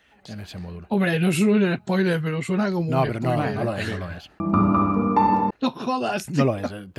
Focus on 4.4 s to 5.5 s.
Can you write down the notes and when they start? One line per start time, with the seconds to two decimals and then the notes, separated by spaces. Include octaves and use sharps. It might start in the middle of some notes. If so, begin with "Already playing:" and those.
Already playing: G2 E3 D6
4.53 G2 D6
4.74 D6
4.95 A#3
5.16 A5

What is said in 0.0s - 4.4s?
en ese módulo. Hombre, no es un spoiler, pero suena como. No, pero no, no, lo es, no lo es.